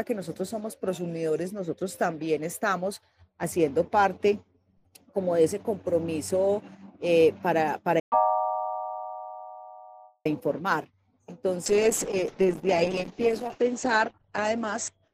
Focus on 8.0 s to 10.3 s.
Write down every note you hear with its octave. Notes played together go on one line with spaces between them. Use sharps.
D#5 F#5 G#5 A#5 D6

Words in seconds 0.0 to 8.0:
que nosotros somos prosumidores, nosotros también estamos haciendo parte como de ese compromiso eh, para, para,